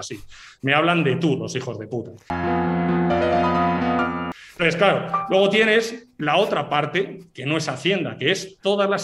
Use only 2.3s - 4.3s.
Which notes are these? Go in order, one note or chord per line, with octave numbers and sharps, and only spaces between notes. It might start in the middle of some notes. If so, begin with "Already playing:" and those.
Already playing: F2 F5 G#5
F3 B3
F2
F3 B3
F2 D5 F5
B4 D#5
F3 B3 D5 F5
B5 D#6
F2 B5 D#6
F3 B3
F2 D6 F6